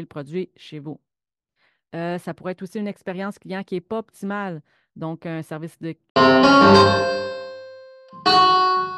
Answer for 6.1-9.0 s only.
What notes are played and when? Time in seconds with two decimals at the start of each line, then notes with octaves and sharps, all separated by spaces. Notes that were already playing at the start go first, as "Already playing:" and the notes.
6.16 C3
6.43 C#4
6.61 G2
6.74 C5
8.26 F#4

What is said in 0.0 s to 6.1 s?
le produit chez vous. Euh, ça pourrait être aussi une expérience client qui n'est pas optimale. Donc, un service de